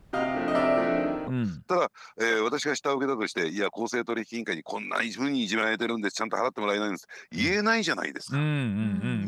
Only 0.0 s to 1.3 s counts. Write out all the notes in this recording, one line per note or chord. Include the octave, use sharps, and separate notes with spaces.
C3 D#5 F5
F3 A3 D4
D#5
C3 D5 E5
F3 A3 D4
D#3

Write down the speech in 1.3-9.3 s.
はいはい。うん。ただ、えー私が下請けだとして、いや、公正取引委員会にこんなふうにいじめられてるんです、ちゃんと払ってもらえないんです、言えないじゃないですか、うんうんうん。